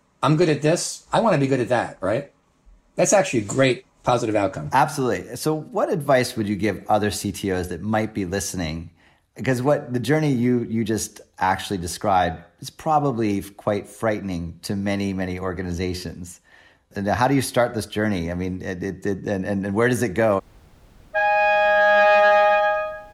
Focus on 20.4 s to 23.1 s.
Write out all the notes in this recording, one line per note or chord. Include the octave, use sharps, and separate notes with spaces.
D#5 G#5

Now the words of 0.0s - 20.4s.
I'm good at this. I want to be good at that, right? That's actually a great positive outcome. Absolutely. So, what advice would you give other CTOs that might be listening? Because what the journey you you just actually described is probably quite frightening to many many organizations. And how do you start this journey? I mean it, it, it, and, and where does it go?